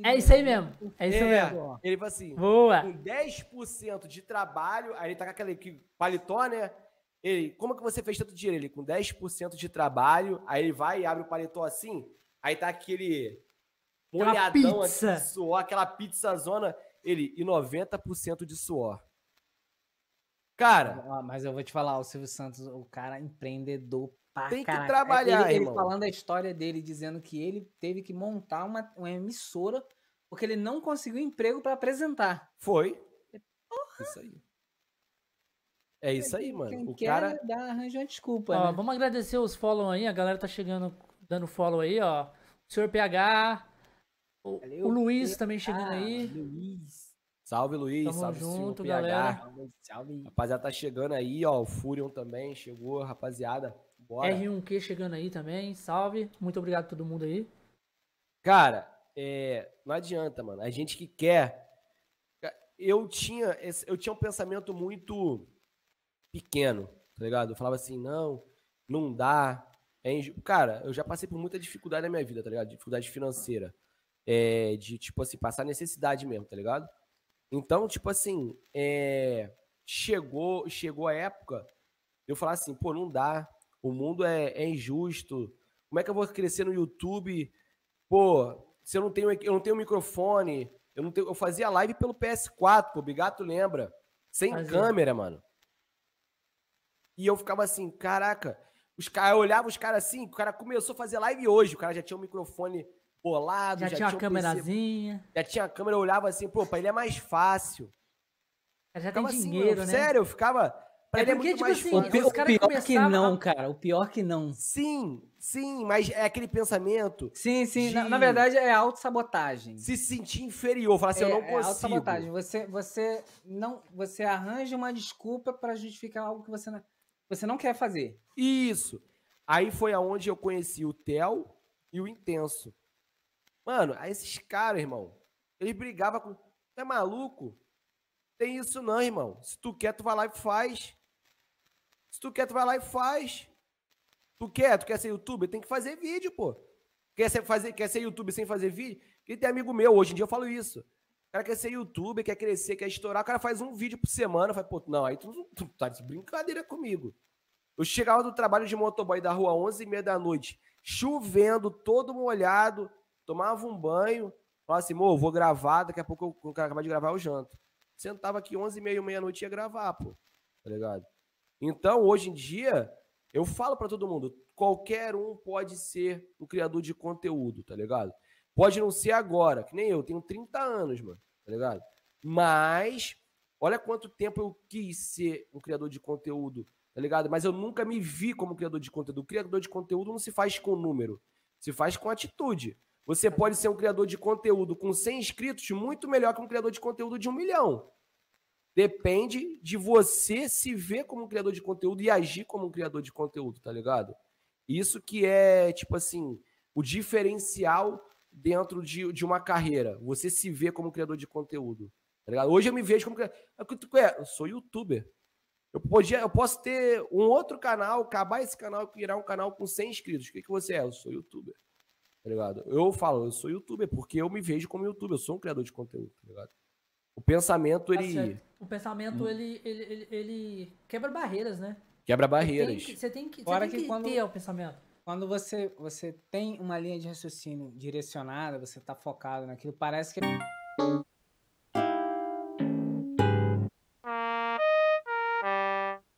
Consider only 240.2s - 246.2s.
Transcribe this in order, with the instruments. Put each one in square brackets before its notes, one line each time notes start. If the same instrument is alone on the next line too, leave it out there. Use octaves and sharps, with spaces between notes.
[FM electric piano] G2 C3 D5 G5 A#5 C#6
F5
D3 C#4 D4 G#4
[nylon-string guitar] D#4 E4 G4 [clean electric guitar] F5
[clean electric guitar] D#3 A3 A#3 [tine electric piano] C#4
[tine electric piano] G#2 [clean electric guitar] C#3 F#3 G#3 [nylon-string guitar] G4 G#4 B4
[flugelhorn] A#3
D#5
A#4
G3